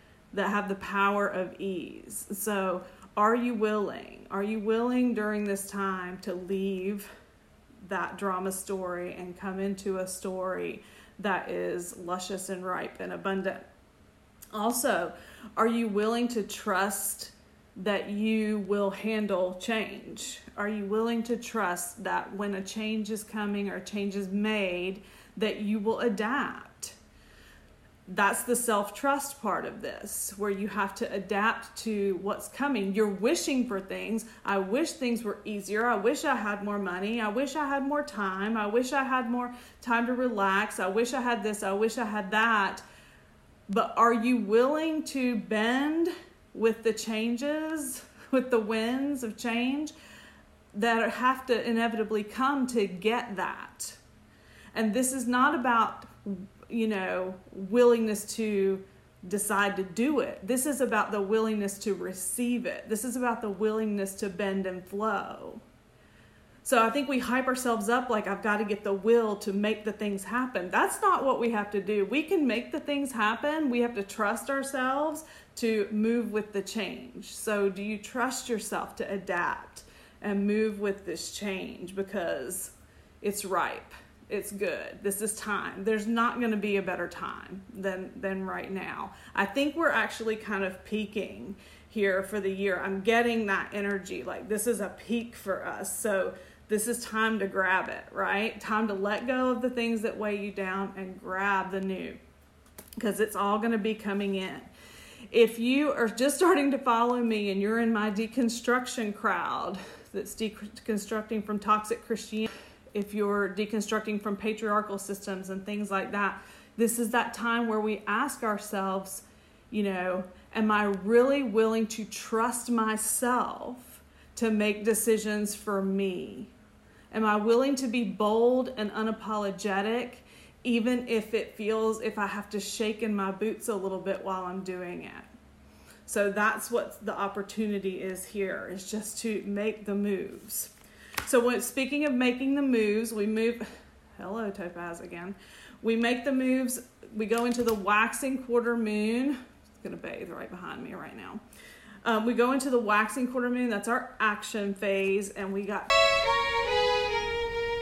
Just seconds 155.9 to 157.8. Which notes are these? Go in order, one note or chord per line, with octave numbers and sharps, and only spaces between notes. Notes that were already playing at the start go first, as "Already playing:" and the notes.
Already playing: C#5 E5
A#4 C#5
G#4 B4
A#4
A#4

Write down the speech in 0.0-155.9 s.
that have the power of ease so are you willing are you willing during this time to leave that drama story and come into a story that is luscious and ripe and abundant also are you willing to trust that you will handle change? Are you willing to trust that when a change is coming or change is made, that you will adapt? That's the self trust part of this, where you have to adapt to what's coming. You're wishing for things. I wish things were easier. I wish I had more money. I wish I had more time. I wish I had more time to relax. I wish I had this. I wish I had that. But are you willing to bend with the changes, with the winds of change that have to inevitably come to get that. And this is not about, you know, willingness to decide to do it. This is about the willingness to receive it. This is about the willingness to bend and flow. So I think we hype ourselves up like I've got to get the will to make the things happen. That's not what we have to do. We can make the things happen. We have to trust ourselves to move with the change. So do you trust yourself to adapt and move with this change because it's ripe. It's good. This is time. There's not going to be a better time than than right now. I think we're actually kind of peaking here for the year. I'm getting that energy like this is a peak for us. So this is time to grab it, right? Time to let go of the things that weigh you down and grab the new because it's all going to be coming in. If you are just starting to follow me and you're in my deconstruction crowd that's deconstructing from toxic Christianity, if you're deconstructing from patriarchal systems and things like that, this is that time where we ask ourselves, you know, am I really willing to trust myself to make decisions for me? Am I willing to be bold and unapologetic, even if it feels if I have to shake in my boots a little bit while I'm doing it? So that's what the opportunity is here, is just to make the moves. So when speaking of making the moves, we move hello Topaz again. We make the moves, we go into the waxing quarter moon. It's gonna bathe right behind me right now. Um, we go into the waxing quarter moon, that's our action phase, and we got